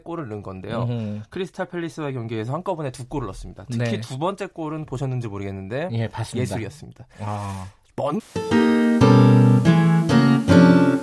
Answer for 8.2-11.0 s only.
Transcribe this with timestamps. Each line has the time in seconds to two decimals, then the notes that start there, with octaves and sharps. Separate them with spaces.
8.36 A4
8.51 A#3 D#4 G4 D#5
9.01 B2 G3 C#4 G4 A4 A#4
9.65 E3 G#3 A3
10.09 C#3 A3 A#3 F#4 A#4
10.48 C3 F3 C#4 D4 A4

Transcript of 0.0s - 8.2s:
골을 넣은 건데요. 음흠. 크리스탈 팰리스와 경기에서 한꺼번에 두 골을 넣었습니다. 특히 네. 두 번째 골은 보셨는지 모르겠는데 예, 예술이었습니다. 아. 먼